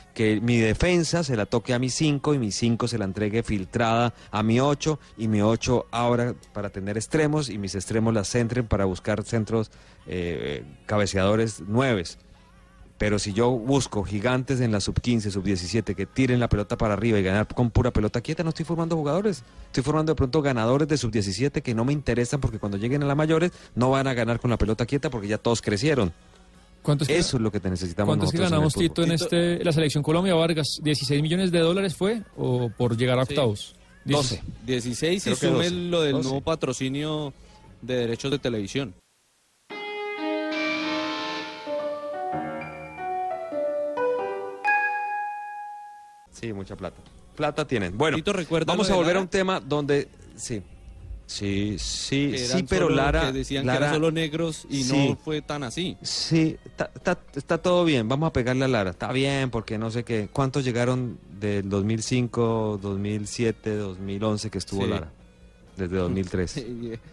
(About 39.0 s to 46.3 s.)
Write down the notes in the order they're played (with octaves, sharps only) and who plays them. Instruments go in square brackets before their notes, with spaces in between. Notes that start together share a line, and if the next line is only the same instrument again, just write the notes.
[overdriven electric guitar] G#4
D#4
[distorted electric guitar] E4 D5
A4 C5
[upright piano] D4
D5
F#4
D#2
D7
F#4
E5
D4
B4
G4
[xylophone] G#5 G#6